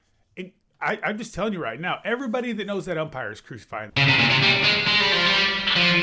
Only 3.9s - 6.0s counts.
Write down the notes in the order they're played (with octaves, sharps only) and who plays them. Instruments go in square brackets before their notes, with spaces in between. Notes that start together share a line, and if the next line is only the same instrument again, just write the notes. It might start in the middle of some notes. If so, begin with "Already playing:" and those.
[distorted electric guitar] C#3
C3
A#2
C3
G3
G#3
G#3
G3
F3
G3
F3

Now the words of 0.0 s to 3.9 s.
and I, I'm just telling you right now, everybody that knows that umpire is crucifying